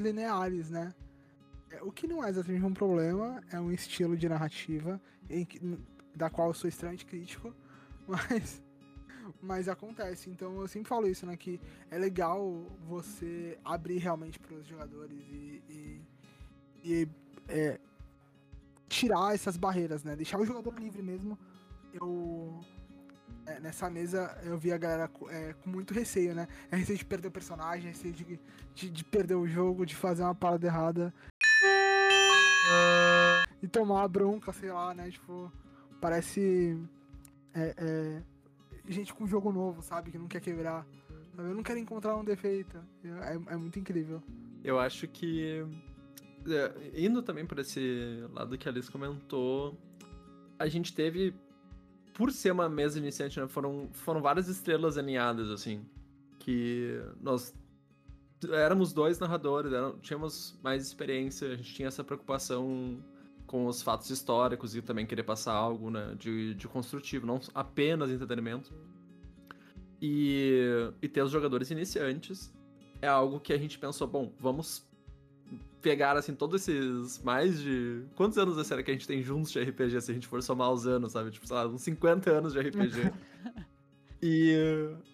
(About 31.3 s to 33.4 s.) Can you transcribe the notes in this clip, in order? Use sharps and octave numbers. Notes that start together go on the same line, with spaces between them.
A6 D#7
G4
A6 E7 G7
C#6 G#6
F3 A6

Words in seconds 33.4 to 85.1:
e tomar bronca, sei lá, né? Tipo, parece. É, é, gente com jogo novo, sabe? Que não quer quebrar. Sabe? Eu não quero encontrar um defeito. É, é muito incrível. Eu acho que é, indo também por esse lado que a Alice comentou, a gente teve, por ser uma mesa iniciante, né, foram, foram várias estrelas alinhadas, assim, que nós éramos dois narradores, tínhamos mais experiência, a gente tinha essa preocupação com os fatos históricos e também querer passar algo né, de, de construtivo, não apenas entretenimento. E, e ter os jogadores iniciantes é algo que a gente pensou, bom, vamos pegar, assim, todos esses mais de. Quantos anos será que a gente tem juntos de RPG se a gente for somar os anos, sabe? Tipo, sei lá, uns 50 anos de RPG. e.